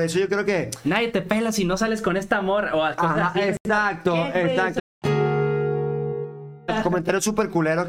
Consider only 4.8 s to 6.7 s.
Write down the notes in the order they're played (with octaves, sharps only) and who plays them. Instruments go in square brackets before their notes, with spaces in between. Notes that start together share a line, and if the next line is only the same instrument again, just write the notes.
[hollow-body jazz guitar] D2 [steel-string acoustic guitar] F#4 G#4 A#4